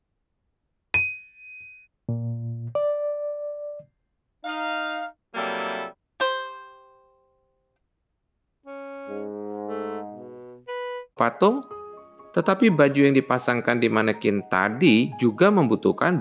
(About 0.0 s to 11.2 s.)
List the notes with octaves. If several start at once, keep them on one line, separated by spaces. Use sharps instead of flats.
D#7
A#2
D5
D#4 F5
C3 F#3 G3 A#3 E4 A4
G4 C5
C#4
G#2
A3
B2
B4